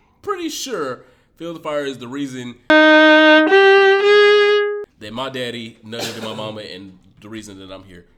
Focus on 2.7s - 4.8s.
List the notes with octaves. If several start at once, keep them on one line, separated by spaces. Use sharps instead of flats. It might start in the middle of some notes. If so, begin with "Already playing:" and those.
Already playing: D#4
G4
G#4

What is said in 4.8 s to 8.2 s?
that my daddy nutted in my mama and the reason that I'm here.